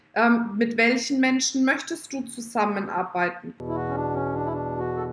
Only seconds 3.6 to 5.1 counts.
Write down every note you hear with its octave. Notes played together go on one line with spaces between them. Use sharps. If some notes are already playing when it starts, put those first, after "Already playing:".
Already playing: E2 B2
E4
F#4
C#4
D4
C#4
D4
E4
D4
F#4
A4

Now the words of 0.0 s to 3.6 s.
ähm, mit welchen Menschen möchtest du zusammenarbeiten?